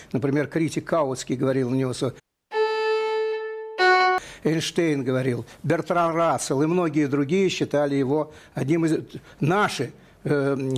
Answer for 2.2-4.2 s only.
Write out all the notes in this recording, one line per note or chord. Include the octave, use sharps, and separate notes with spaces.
A4
F#4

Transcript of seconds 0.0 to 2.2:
Например, критик Каутский говорил у него,